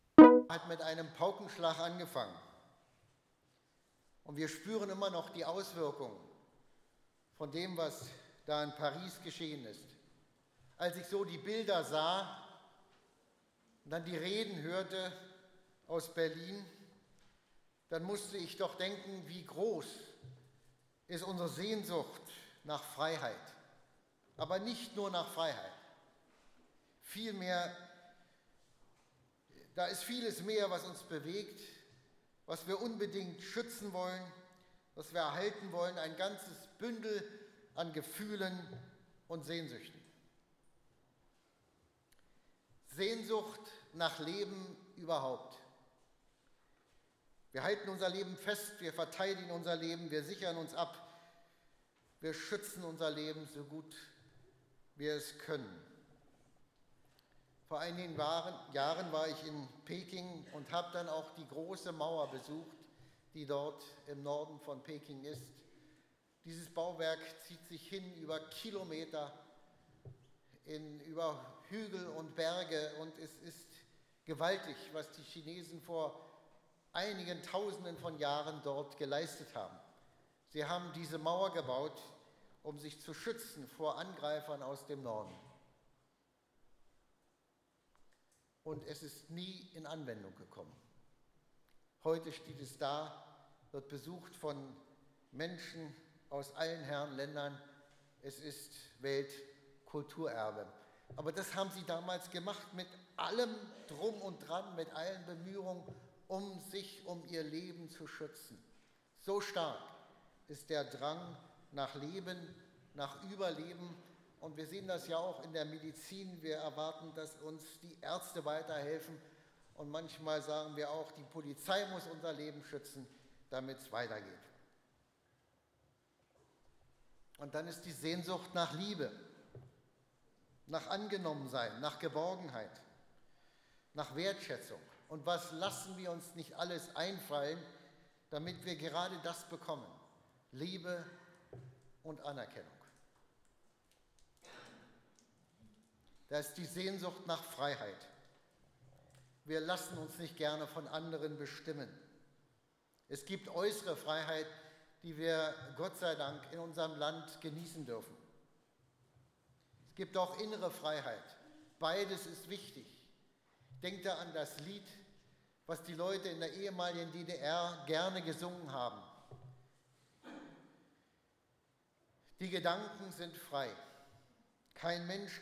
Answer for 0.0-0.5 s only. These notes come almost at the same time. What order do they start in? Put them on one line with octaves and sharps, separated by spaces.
D#4 B3 B4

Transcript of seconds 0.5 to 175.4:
hat mit einem Paukenschlag angefangen. Und wir spüren immer noch die Auswirkungen von dem, was da in Paris geschehen ist. Als ich so die Bilder sah und dann die Reden hörte aus Berlin, dann musste ich doch denken, wie groß ist unsere Sehnsucht nach Freiheit. Aber nicht nur nach Freiheit. Vielmehr, da ist vieles mehr, was uns bewegt, was wir unbedingt schützen wollen, was wir erhalten wollen, ein ganzes Bündel an Gefühlen und Sehnsüchten. Sehnsucht nach Leben überhaupt. Wir halten unser Leben fest, wir verteidigen unser Leben, wir sichern uns ab, wir schützen unser Leben so gut wir es können. Vor einigen Jahren war ich in Peking und habe dann auch die große Mauer besucht, die dort im Norden von Peking ist. Dieses Bauwerk zieht sich hin über Kilometer, in, über Hügel und Berge und es ist gewaltig, was die Chinesen vor einigen Tausenden von Jahren dort geleistet haben. Sie haben diese Mauer gebaut, um sich zu schützen vor Angreifern aus dem Norden. Und es ist nie in Anwendung gekommen. Heute steht es da, wird besucht von Menschen aus allen Herren Ländern. Es ist Weltkulturerbe. Aber das haben sie damals gemacht mit allem drum und dran, mit allen Bemühungen, um sich, um ihr Leben zu schützen. So stark ist der Drang nach Leben, nach Überleben und wir sehen das ja auch in der Medizin. Wir erwarten, dass uns die Ärzte weiterhelfen. Und manchmal sagen wir auch, die Polizei muss unser Leben schützen, damit es weitergeht. Und dann ist die Sehnsucht nach Liebe, nach Angenommensein, nach Geborgenheit, nach Wertschätzung. Und was lassen wir uns nicht alles einfallen, damit wir gerade das bekommen? Liebe und Anerkennung. Da ist die Sehnsucht nach Freiheit. Wir lassen uns nicht gerne von anderen bestimmen. Es gibt äußere Freiheit, die wir Gott sei Dank in unserem Land genießen dürfen. Es gibt auch innere Freiheit. Beides ist wichtig. Denkt da an das Lied, was die Leute in der ehemaligen DDR gerne gesungen haben. Die Gedanken sind frei. Kein Mensch